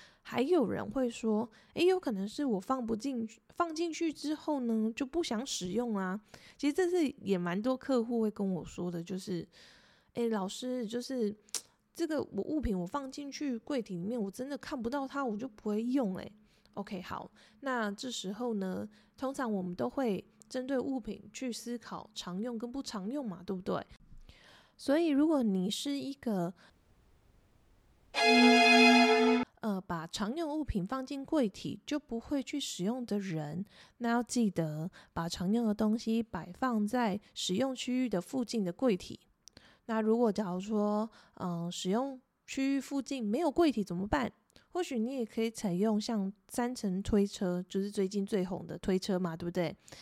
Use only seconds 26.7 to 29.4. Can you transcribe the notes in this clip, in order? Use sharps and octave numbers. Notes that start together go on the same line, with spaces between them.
B3 A4 F5 G#5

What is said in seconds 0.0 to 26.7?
还有人会说，诶，有可能是我放不进去，放进去之后呢就不想使用啊。其实这是也蛮多客户会跟我说的，就是，诶，老师，就是这个我物品我放进去柜体里面，我真的看不到它，我就不会用诶。OK，好，那这时候呢，通常我们都会针对物品去思考常用跟不常用嘛，对不对？所以如果你是一个